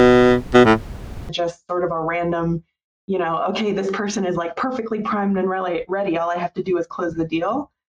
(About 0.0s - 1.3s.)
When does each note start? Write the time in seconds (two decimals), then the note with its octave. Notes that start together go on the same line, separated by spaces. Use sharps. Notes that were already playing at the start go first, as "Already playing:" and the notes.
Already playing: B2
0.54 B2
0.65 A2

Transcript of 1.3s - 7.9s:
just sort of a random you know, okay, this person is like perfectly primed and ready. All I have to do is close the deal.